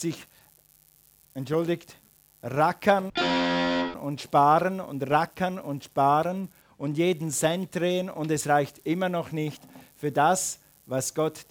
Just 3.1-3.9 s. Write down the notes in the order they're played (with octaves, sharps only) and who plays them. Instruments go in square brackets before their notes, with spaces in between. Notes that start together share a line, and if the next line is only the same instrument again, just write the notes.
[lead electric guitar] C4 F4